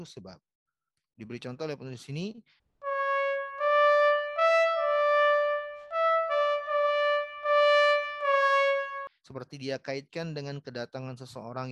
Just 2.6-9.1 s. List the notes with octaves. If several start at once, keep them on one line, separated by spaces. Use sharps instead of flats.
C#5
D5
E5
D5
E5
D5
D5
D5
C#5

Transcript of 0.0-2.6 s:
sebab. Diberi contoh oleh penulis ini